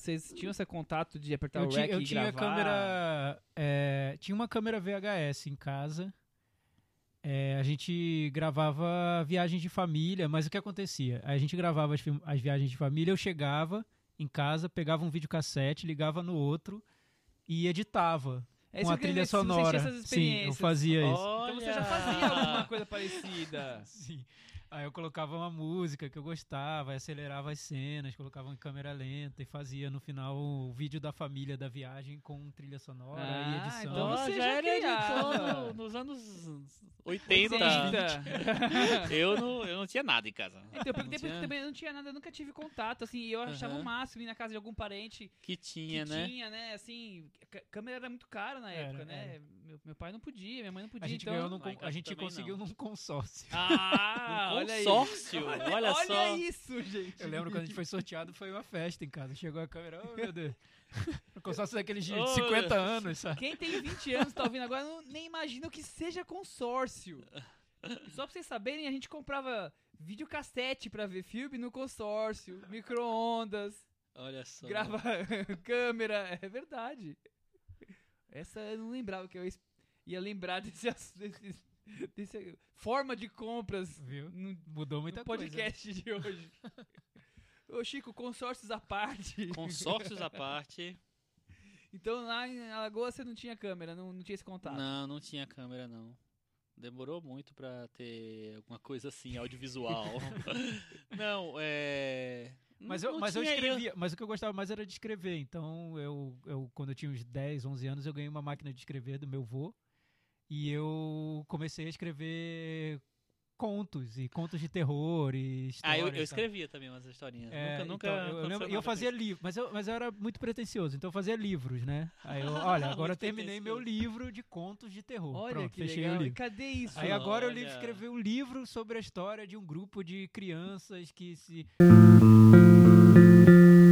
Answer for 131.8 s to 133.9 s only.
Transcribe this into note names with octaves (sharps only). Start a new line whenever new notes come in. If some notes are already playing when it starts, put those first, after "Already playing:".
Already playing: F3
A2
A2
F3
A2
F3
F3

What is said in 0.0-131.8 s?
Vocês tinham esse contato de apertar eu o rec eu e tinha gravar? câmera. é, tinha uma câmera VHS em casa. É, a gente gravava viagens de família, mas o que acontecia? A gente gravava as, as viagens de família, eu chegava em casa, pegava um videocassete, ligava no outro e editava É isso com a trilha sonora. Sim, eu fazia isso. Então você já fazia alguma coisa parecida. Sim. Aí eu colocava uma música que eu gostava, aí acelerava as cenas, colocava em câmera lenta e fazia no final o vídeo da família da viagem com trilha sonora e Ah, edição. então você já já era editor no- nos anos 80. 80. Eu não, eu não tinha nada em casa. Então, eu perguntei porque também eu não tinha nada, eu nunca tive contato, assim, e eu achava Aham. o máximo ir na casa de algum parente Que tinha, que né? tinha, né, assim, câmera era muito cara na Era, época, né, era. meu, meu pai não podia, minha mãe não podia, A gente então... num a gente conseguiu não. num consórcio. Ah, Um olha aí. consórcio, olha, Olha só. isso, gente. Eu lembro quando a gente foi sorteado, foi uma festa em casa. Chegou a câmera, oh meu Deus. O consórcio daqueles de Oh, 50 Deus. anos, sabe? Quem tem 20 anos tá ouvindo agora não, nem imagina o que seja consórcio. Só pra vocês saberem, a gente comprava videocassete pra ver filme no consórcio, micro-ondas, Olha só. grava câmera, é verdade. Essa eu não lembrava que eu ia lembrar desse, ass- desse, forma de compras Viu? no, Mudou muita no coisa. podcast de hoje. Ô Chico, consórcios à parte. Consórcios à parte. Então lá em Alagoas você não tinha câmera, não, não tinha esse contato. Não, não tinha câmera, não. Demorou muito pra ter alguma coisa assim, audiovisual. não, é. Mas, eu, não mas eu escrevia, mas o que eu gostava mais era de escrever. Então, eu, eu, quando eu tinha uns 10, 11 anos, eu ganhei uma máquina de escrever do meu vô. E eu comecei a escrever contos, e contos de terror, e Ah, eu, eu escrevia também umas historinhas. É, nunca, nunca. então, eu, eu lembro, e eu fazia livro, mas eu, mas eu era muito pretencioso, então eu fazia livros, né? Aí eu, olha, agora eu terminei meu livro de contos de terror. Olha Pronto, que fechei legal. o livro. cadê isso? Aí agora eu Olha. livro escrever um livro sobre a história de um grupo de crianças que se